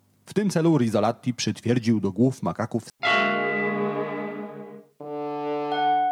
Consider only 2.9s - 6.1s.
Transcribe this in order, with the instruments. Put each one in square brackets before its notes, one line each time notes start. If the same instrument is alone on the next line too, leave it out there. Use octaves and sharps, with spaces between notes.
[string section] D3 G#3 A#3 [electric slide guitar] F#4 E5 F5
[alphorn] D3
[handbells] F#5